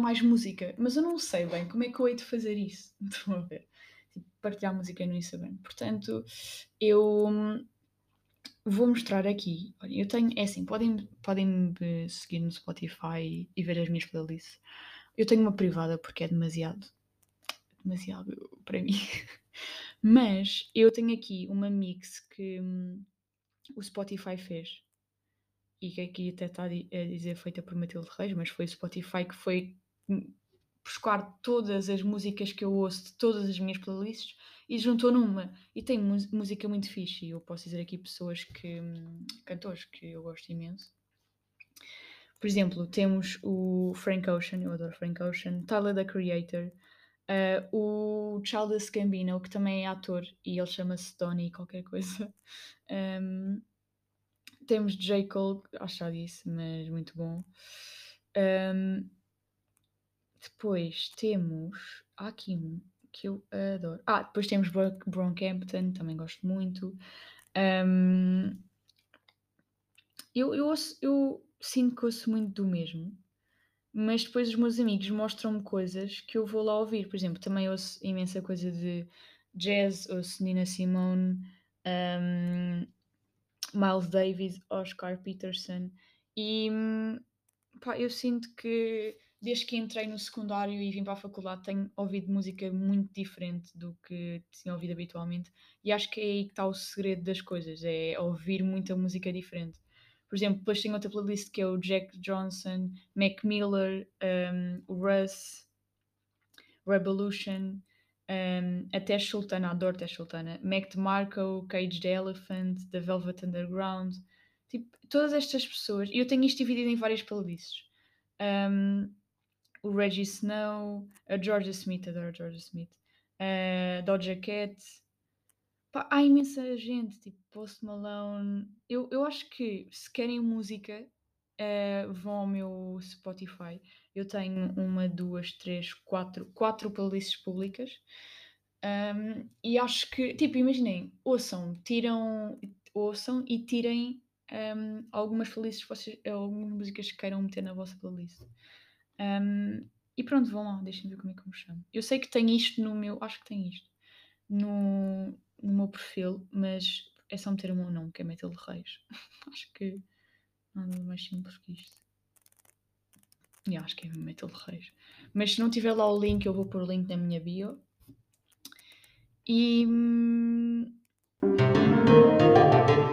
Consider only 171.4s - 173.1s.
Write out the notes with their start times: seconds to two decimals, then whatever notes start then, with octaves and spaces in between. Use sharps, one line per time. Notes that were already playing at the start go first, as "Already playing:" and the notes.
171.43 G3
171.58 C3
171.75 D3 A3
171.91 A#3
172.07 D#3 C4
172.24 D#4
172.39 D#3 F4
172.55 D3 G4
172.71 C3 A4
172.88 D3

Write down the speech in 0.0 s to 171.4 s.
mais música, mas eu não sei bem como é que eu hei de fazer isso. Estão a ver? Tipo, partilhar música no Instagram. Portanto, eu vou mostrar aqui. Olha, eu tenho, é assim, podem, podem me seguir no Spotify e ver as minhas playlists. Eu tenho uma privada porque é demasiado, demasiado para mim. Mas eu tenho aqui uma mix que hum, o Spotify fez e que aqui até está a dizer feita por Matilde Reis, mas foi o Spotify que foi hum, buscar todas as músicas que eu ouço de todas as minhas playlists e juntou numa. E tem música muito fixe. E eu posso dizer aqui pessoas que. Cantores que eu gosto imenso. Por exemplo, temos o Frank Ocean, eu adoro Frank Ocean, Tyler the Creator, uh, o Childish Gambino, que também é ator e ele chama-se Tony qualquer coisa. Um, temos J. Cole, acho já disse, mas muito bom. Um, depois temos. Há aqui um que eu adoro. Ah, depois temos Brockhampton, também gosto muito. Um, eu, eu, ouço, eu sinto que ouço muito do mesmo, mas depois os meus amigos mostram-me coisas que eu vou lá ouvir. Por exemplo, também ouço imensa coisa de jazz, ouço Nina Simone, um, Miles Davis, Oscar Peterson, e pá, eu sinto que desde que entrei no secundário e vim para a faculdade, tenho ouvido música muito diferente do que tinha ouvido habitualmente. E acho que é aí que está o segredo das coisas, é ouvir muita música diferente. Por exemplo, depois tenho outra playlist que é o Jack Johnson, Mac Miller, um, Russ, Revolution, um, até Sultana, adoro até Sultana, Mac DeMarco, Cage the Elephant, The Velvet Underground, tipo, todas estas pessoas, e eu tenho isto dividido em várias playlists. Um, o Reggie Snow, a Georgia Smith, adoro a Georgia Smith, a Doja Cat. Pá, há imensa gente, tipo Post Malone. Eu, eu acho que se querem música, uh, vão ao meu Spotify. Eu tenho uma, duas, três, quatro, quatro playlists públicas. Um, e acho que, tipo, imaginem, ouçam, tiram, ouçam e tirem um, algumas playlists, vocês, algumas músicas que queiram meter na vossa playlist. Um, e pronto, vão lá, deixem ver como é que eu me chamo. Eu sei que tem isto no meu, acho que tem isto no, no meu perfil, mas é só meter o meu nome, que é Metal Reis. acho que nada mais simples que isto. E acho que é Metal Reis. Mas se não tiver lá o link, eu vou pôr o link na minha bio. E hum,